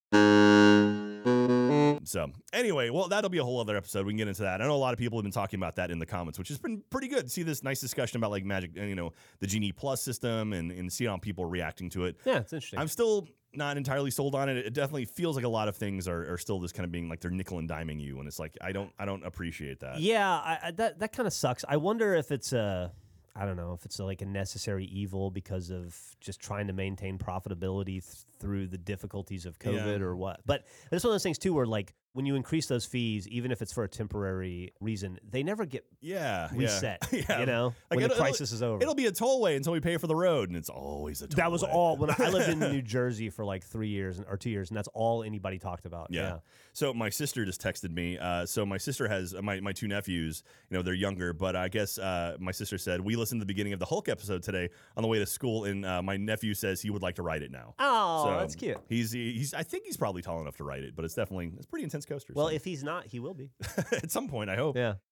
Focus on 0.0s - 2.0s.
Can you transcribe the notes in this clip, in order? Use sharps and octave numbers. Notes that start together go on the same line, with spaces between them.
G#2
B2
B2
D3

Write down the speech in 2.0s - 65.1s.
So anyway, well, that'll be a whole other episode. We can get into that. I know a lot of people have been talking about that in the comments, which has been pretty good. See this nice discussion about like Magic, you know, the Genie Plus system, and and see how people are reacting to it. Yeah, it's interesting. I'm still not entirely sold on it. It definitely feels like a lot of things are, are still just kind of being like they're nickel and diming you, and it's like I don't I don't appreciate that. Yeah, I, I, that that kind of sucks. I wonder if it's a, I don't know, if it's like a necessary evil because of just trying to maintain profitability th- through the difficulties of COVID Yeah. or what. But it's one of those things too, where like when you increase those fees, even if it's for a temporary reason, they never get Yeah, reset. yeah. You know, when the crisis is over. It'll be a tollway until we pay for the road, and it's always a tollway. that was all when I lived in New Jersey for like three years or two years, and that's all anybody talked about. Yeah. So my sister just texted me. Uh, so my sister has my, my two nephews. You know they're younger, but I guess uh, my sister said we listened to the beginning of the Hulk episode today on the way to school, and uh, my nephew says he would like to write it now. Oh, So that's cute. He's he's I think he's probably tall enough to write it, but it's definitely it's pretty intense coaster. Well, so. if he's not, he will be. at some point I hope. Yeah.